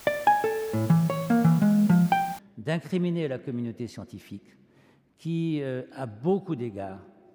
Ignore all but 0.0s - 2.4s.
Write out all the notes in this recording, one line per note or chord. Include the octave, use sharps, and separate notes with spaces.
D5
G#5
A4
A2
E3
C#5
A#3
E3
G#3
F3
G5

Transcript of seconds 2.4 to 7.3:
d'incriminer la communauté scientifique qui, euh, à beaucoup d'égards,